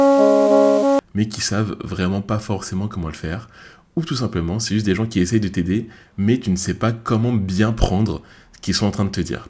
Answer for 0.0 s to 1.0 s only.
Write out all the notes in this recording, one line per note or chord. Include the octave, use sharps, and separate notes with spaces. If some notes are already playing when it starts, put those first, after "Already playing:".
Already playing: C#4
G#3
C#4
C#4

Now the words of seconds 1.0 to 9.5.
mais qui savent vraiment pas forcément comment le faire. Ou tout simplement, c'est juste des gens qui essayent de t'aider, mais tu ne sais pas comment bien prendre ce qu'ils sont en train de te dire.